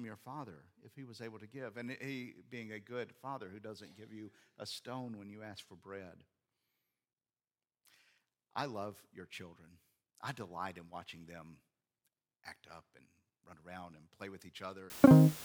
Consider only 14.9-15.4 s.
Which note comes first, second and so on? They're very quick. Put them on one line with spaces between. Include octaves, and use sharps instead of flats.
C#4 C4 D#3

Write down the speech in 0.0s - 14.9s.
your father if he was able to give? And he being a good father who doesn't give you a stone when you ask for bread. I love your children. I delight in watching them act up and run around and play with each other